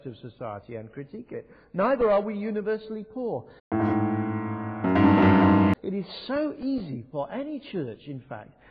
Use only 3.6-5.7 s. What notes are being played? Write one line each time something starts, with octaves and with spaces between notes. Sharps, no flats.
A2
G#2
A2
F#2
G#2
G2
F#2
G2
G#2